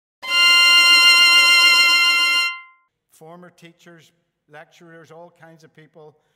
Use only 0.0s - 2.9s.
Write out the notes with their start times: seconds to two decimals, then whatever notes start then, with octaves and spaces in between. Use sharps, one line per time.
0.28 C6 F6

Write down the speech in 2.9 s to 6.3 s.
former teachers, lecturers, all kinds of people,